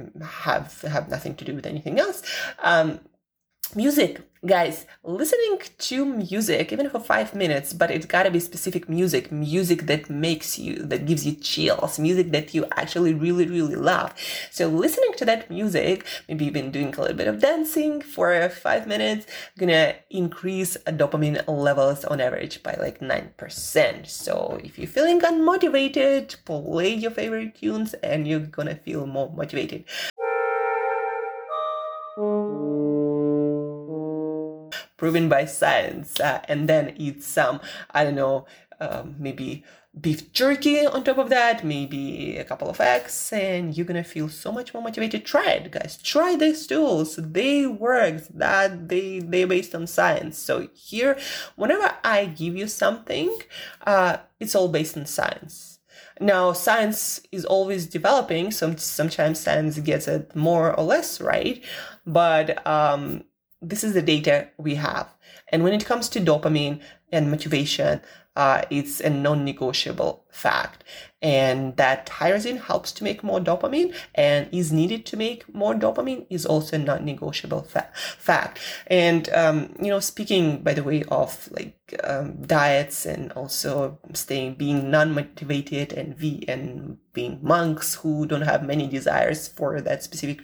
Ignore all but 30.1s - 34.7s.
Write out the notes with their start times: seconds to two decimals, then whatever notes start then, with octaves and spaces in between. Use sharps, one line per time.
30.18 A4 A#4 C5 G5
31.50 D#5 D6 D#6
32.18 G#3
32.50 D3
33.89 D#3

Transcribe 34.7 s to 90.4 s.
Proven by science uh, and then eat some i don't know um, maybe beef jerky on top of that, maybe a couple of eggs, and you're gonna feel so much more motivated. Try it, guys. Try these tools. They work. That they they based on science. So here, whenever I give you something, uh, it's all based on science. Now, science is always developing. So sometimes science gets it more or less right, but um, this is the data we have. And when it comes to dopamine and motivation, uh, it's a non-negotiable fact. And that tyrosine helps to make more dopamine and is needed to make more dopamine is also a non-negotiable fa- fact. And um, you know speaking by the way of like um, diets and also staying being non-motivated and v and being monks who don't have many desires for that specific